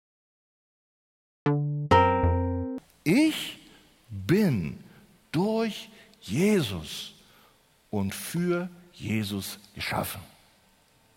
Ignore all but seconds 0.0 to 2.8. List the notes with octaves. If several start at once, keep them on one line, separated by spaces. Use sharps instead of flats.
D3
F#2 C4 A#4
F2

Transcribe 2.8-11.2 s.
Ich bin durch Jesus und für Jesus geschaffen.